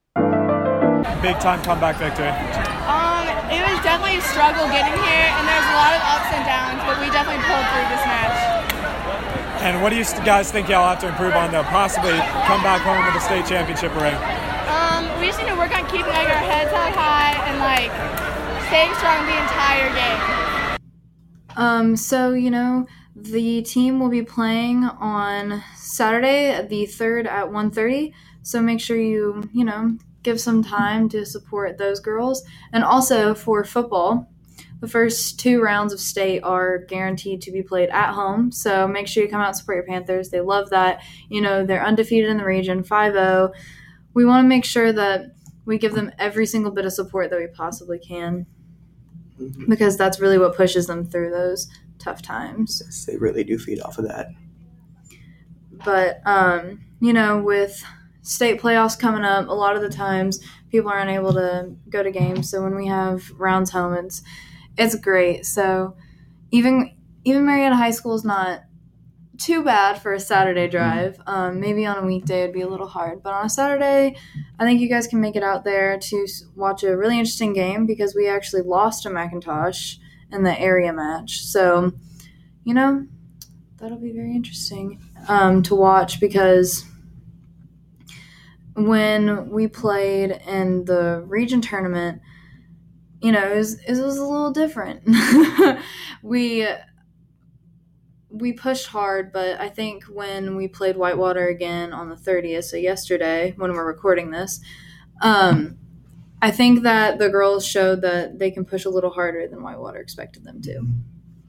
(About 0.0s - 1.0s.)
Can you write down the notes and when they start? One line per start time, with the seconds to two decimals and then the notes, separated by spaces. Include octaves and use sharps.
0.16 G2 E3 A3 D4 F5
0.33 E5
0.49 D5
0.65 C5
0.81 E3 A#3 D4 E5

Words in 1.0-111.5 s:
big time comeback victory? Um, it was definitely a struggle getting here, and there's a lot of ups and downs, but we definitely pulled through this match. And what do you guys think y'all have to improve on, though? Possibly come back home with a state championship ring. Um, we just need to work on keeping like our heads held high and like staying strong the entire game. Um, so you know, the team will be playing on Saturday, the third at 1.30. So make sure you you know give some time to support those girls, and also for football. The first two rounds of state are guaranteed to be played at home, so make sure you come out and support your Panthers. They love that. You know, they're undefeated in the region, 5 0. We want to make sure that we give them every single bit of support that we possibly can Mhm. because that's really what pushes them through those tough times. Yes, They really do feed off of that. But um, you know, with state playoffs coming up, a lot of the times people aren't able to go to games. So when we have rounds home, it's it's great. So even even Marietta High School is not too bad for a Saturday drive. Um, maybe on a weekday it'd be a little hard, but on a Saturday, I think you guys can make it out there to watch a really interesting game because we actually lost to McIntosh in the area match. So, you know, that'll be very interesting um, to watch because when we played in the region tournament, you know, it was, it was a little different. we we pushed hard, but I think when we played Whitewater again on the 30th, so yesterday when we're recording this, um, I think that the girls showed that they can push a little harder than Whitewater expected them to.